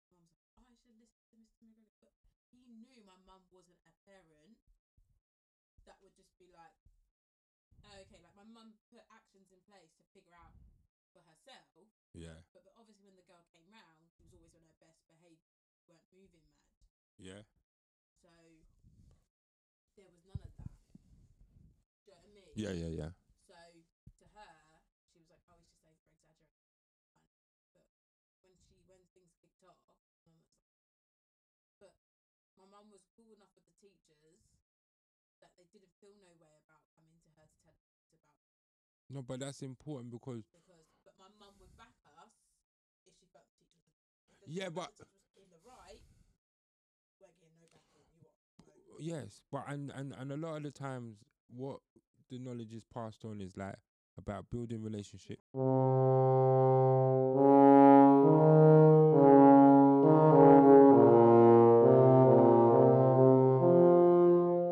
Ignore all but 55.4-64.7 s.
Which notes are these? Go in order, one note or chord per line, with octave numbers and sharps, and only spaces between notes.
C3
C#3
D#3
C#3
D#3
C#3
C#3
A#2
C3
A#2
C3
C3
F3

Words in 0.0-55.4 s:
Mum's like, I should listen to Mr. McGregor, but he knew my mum wasn't a parent. That would just be like, okay, like my mum put actions in place to figure out for herself. Yeah. But, but obviously, when the girl came round, she was always on her best behaviour, weren't moving mad. Yeah. So there was none of that. Do you know what I mean? Yeah. Yeah. Yeah. So to her, she was like, "Oh, he's just over exaggerating." But when she when things kicked off, mum was like, but my mum was cool enough with the teachers that they didn't feel no way about coming to her to tell us about No, but that's important because because but my mum would back us if she felt the teacher Yeah, but- in the right. We're getting no backing. You? No. yes, but and and and a lot of the times, what the knowledge is passed on is like about building relationships.